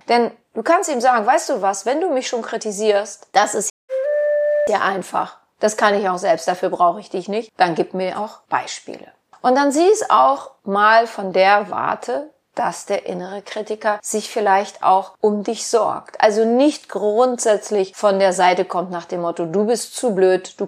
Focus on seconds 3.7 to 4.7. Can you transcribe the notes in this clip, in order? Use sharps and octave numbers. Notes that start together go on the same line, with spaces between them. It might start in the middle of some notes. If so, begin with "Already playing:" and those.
C5
D5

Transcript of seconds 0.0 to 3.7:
Denn du kannst ihm sagen, weißt du was, wenn du mich schon kritisierst, das ist